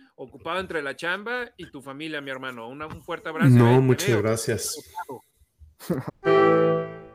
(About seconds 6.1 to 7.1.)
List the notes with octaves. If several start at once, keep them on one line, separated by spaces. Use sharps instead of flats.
A2 E3 G4